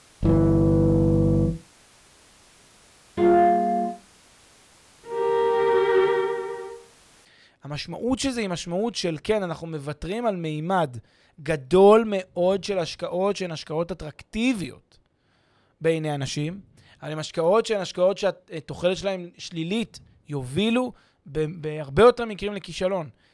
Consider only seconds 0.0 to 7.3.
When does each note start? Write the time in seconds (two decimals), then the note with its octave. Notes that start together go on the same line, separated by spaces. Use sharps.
0.23 G1 E3
3.17 G3 A#3 F4 G#4 F5 F#5
5.09 G4 A#4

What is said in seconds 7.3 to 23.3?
המשמעות של זה היא משמעות של, כן, אנחנו מוותרים על מימד גדול מאוד של השקעות שהן השקעות אטרקטיביות בעיני אנשים, אבל הן השקעות שהן השקעות שהתוחלת שלהן שלילית, יובילו בהרבה יותר מקרים לכישלון.